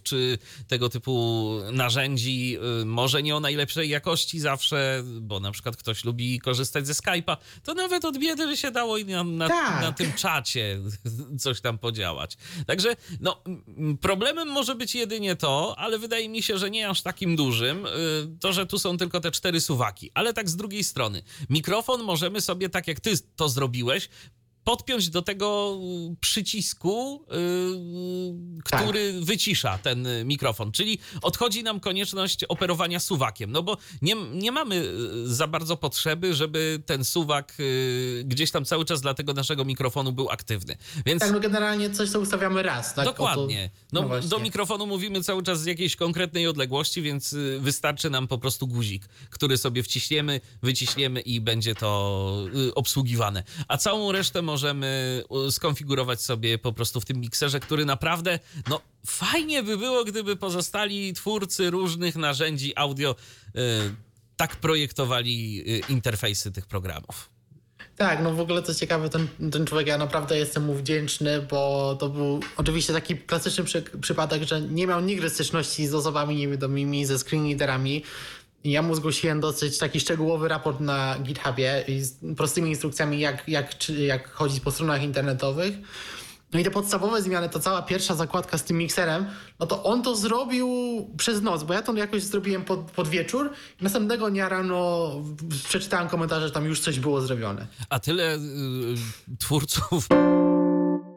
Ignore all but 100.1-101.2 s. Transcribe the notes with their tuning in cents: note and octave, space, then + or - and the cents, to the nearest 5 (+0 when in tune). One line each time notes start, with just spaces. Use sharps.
F3 +45 D4 -10 C5 +0